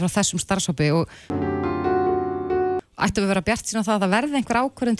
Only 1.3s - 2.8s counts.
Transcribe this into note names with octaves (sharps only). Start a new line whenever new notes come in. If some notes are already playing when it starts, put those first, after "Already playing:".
Already playing: F#2 D3 F#3 A3 C4
G4
F4
F#4
F#4
F#4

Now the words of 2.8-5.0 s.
ættu við vera bjart sína það að verði einhver ákvörðun